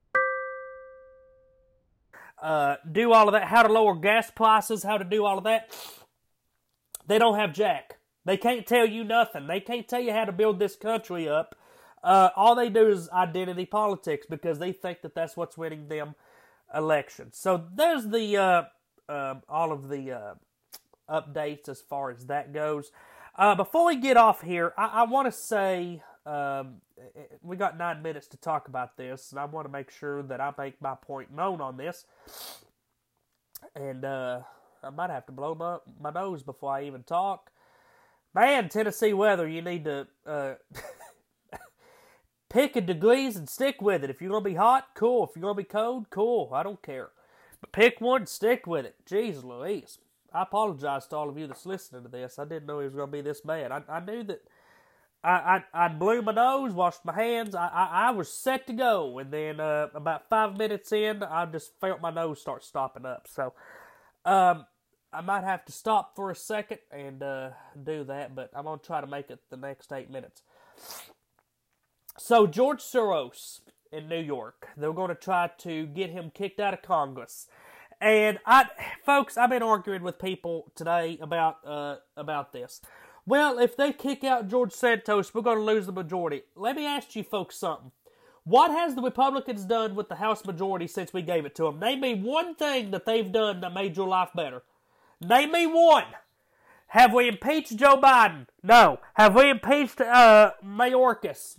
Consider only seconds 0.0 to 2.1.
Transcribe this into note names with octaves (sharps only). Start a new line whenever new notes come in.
C5 D6 G6 B6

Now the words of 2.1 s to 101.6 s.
uh do all of that, how to lower gas prices, how to do all of that, they don't have jack. They can't tell you nothing. They can't tell you how to build this country up. Uh, all they do is identity politics because they think that that's what's winning them elections. So there's the uh, uh, all of the uh, updates as far as that goes. Uh, before we get off here, I, I want to say um, we got nine minutes to talk about this, and I want to make sure that I make my point known on this. And uh, I might have to blow my, my nose before I even talk. Man, Tennessee weather, you need to Pick a degrees and stick with it. If you're going to be hot, cool. If you're going to be cold, cool. I don't care. But pick one, stick with it. Jeez Louise. I apologize to all of you that's listening to this. I didn't know it was going to be this bad. I, I knew that I, I, I blew my nose, washed my hands. I, I, I was set to go. And then uh, about five minutes in, I just felt my nose start stopping up. So um, I might have to stop for a second and uh, do that, but I'm going to try to make it the next eight minutes. So George Soros in New York, they're going to try to get him kicked out of Congress. And I, folks, I've been arguing with people today about uh, about this. Well, if they kick out George Santos, we're going to lose the majority. Let me ask you folks something. What has the Republicans done with the House majority since we gave it to them? Name me one thing that they've done that made your life better. Name me one. Have we impeached Joe Biden? No. Have we impeached uh, Mayorkas?